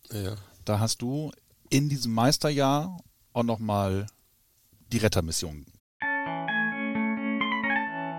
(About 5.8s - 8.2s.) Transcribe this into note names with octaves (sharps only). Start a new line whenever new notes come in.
C#4 A5
E3
A3 G#5
C#4
A3
C#4
A3 C6
B5
C#4 A#5
G#5
A5
E3